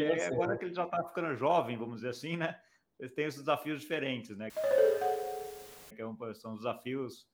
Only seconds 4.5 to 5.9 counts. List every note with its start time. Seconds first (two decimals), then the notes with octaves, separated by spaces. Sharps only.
4.57 D#5
4.64 C#5
4.71 C5
4.78 A4
4.85 G#4
5.01 F#5